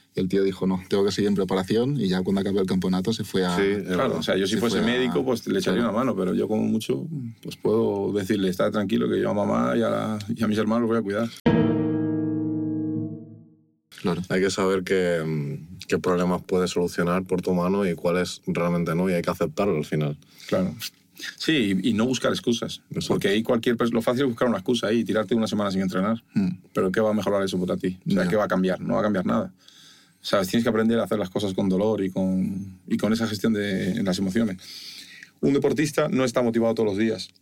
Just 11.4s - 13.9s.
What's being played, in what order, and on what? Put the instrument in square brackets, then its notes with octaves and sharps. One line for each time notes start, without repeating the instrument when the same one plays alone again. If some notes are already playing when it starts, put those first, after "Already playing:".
[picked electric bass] A2 D#3 E3 A#3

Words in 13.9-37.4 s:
Claro. Hay que saber mm, qué problemas puedes solucionar por tu mano y cuáles realmente no, y hay que aceptarlo al final. Claro. Sí, y, no buscar excusas. Exacto. Porque ahí cualquier lo fácil es buscar una excusa ahí y tirarte una semana sin entrenar. Mm. Pero ¿qué va a mejorar eso para ti? O sea. ¿qué va a cambiar? No va a cambiar nada. ¿Sabes? Tienes que aprender a hacer las cosas con dolor y con, y con esa gestión de las emociones. Un deportista no está motivado todos los días.